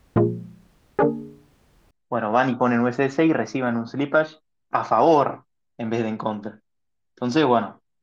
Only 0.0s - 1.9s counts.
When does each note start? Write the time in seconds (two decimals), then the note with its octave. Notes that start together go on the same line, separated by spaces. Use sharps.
0.16 A#2 F3 G#3
0.99 D3 A#3 D4 G#4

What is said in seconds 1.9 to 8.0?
bueno, van y ponen USDC y reciban un slippage a favor en vez de en contra. Entonces, bueno,